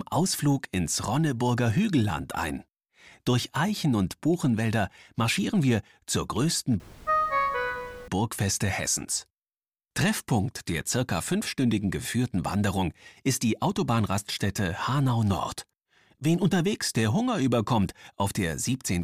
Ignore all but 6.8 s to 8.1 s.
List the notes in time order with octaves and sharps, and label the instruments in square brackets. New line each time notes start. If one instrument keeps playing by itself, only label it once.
[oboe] D#5
C#5
B4